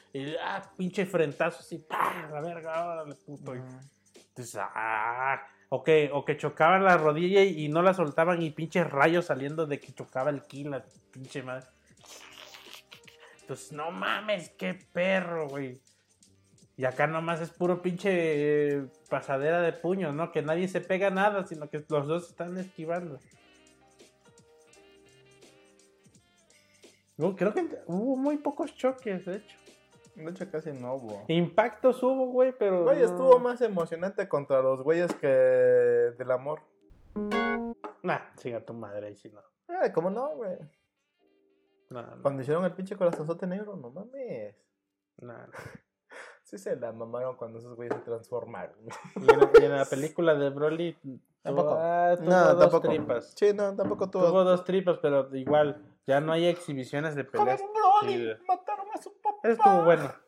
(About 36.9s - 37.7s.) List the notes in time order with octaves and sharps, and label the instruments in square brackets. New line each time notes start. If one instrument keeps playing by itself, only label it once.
[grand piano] G#3
[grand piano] A#3 [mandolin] G#4 C#5 F#5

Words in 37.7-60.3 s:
Nah, siga tu madre ahí si no. Ay, ¿cómo no, güey? No, no, Cuando hicieron el pinche corazonzote negro, no mames. no, no. Sí se la mamaron cuando esos güeyes se transformaron. Y en, la- y en la película de Broly. tuvo- Tampoco. ah, tuvo No, dos tampoco. tripas. Sí, no, tampoco tuvo. Tuvo dos tripas, pero igual, ya no hay exhibiciones de peleas. ¡Como Broly! chidas. ¡Mataron a su papá! Eso estuvo bueno,